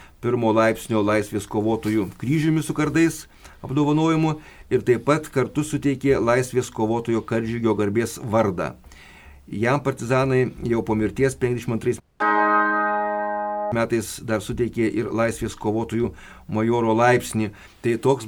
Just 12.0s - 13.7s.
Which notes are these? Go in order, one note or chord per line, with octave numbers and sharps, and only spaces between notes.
G#3 D#4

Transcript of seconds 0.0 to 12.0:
pirmo laipsnio laisvės kovotojų kryžiumi su kardais apdovanojimu ir taip pat kartu suteikė laisvės kovotojo karžygio garbės vardą. Jam partizanai jau po mirties 52